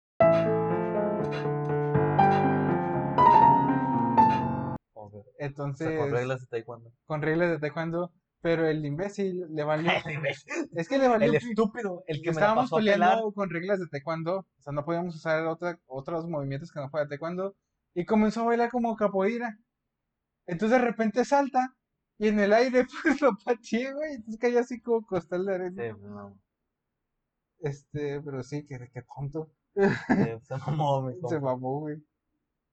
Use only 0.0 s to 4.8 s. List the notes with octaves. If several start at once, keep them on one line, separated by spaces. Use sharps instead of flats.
A1 E5
A3
F3
G#3
D3
D3
D3
G1
G3 G5
C4
F3
C#2
G#3 B5
A#5
A5
C#3 A#5
C4
A#2
F#1 A5
F#1